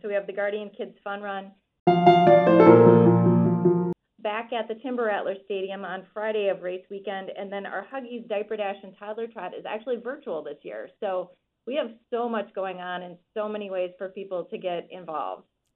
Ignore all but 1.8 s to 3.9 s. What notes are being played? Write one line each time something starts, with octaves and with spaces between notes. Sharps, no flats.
F3 F5
F3 F5
F3 D5
A2 C5
A4
A#2 A#4
F3
A#2
F3
F3
F3